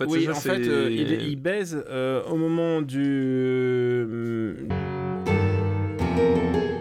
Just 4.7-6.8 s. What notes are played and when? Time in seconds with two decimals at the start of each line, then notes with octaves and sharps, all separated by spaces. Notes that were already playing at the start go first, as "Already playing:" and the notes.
Already playing: F#2 C#3 F#3 G#4
5.26 G2 D#3 G3 A4
5.99 E2 C3 F3
6.17 A#4
6.35 A4
6.54 G#4